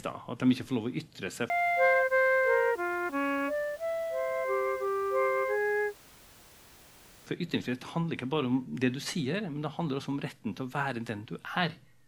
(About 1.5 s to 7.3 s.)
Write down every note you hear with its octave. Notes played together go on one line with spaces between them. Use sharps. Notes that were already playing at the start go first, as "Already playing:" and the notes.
Already playing: F5
C5
C5
A#4
F4
C#4
D5
E5
C5
G4
G4
C5
G#4